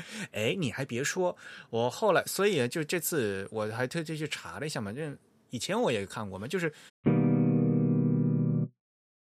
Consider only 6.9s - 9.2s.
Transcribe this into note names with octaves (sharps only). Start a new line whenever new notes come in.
B2 D#3 G3 A#3 B3